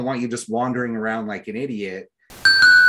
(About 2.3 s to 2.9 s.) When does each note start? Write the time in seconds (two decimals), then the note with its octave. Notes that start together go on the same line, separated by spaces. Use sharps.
2.45 G6
2.62 F#6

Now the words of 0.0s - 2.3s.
want you just wandering around like an idiot,